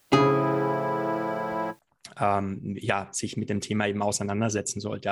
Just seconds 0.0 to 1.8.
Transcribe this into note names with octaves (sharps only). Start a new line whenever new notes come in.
A2 C#3 F3 E4 G#4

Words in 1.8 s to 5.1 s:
ähm, ja, sich mit dem Thema eben auseinandersetzen sollte.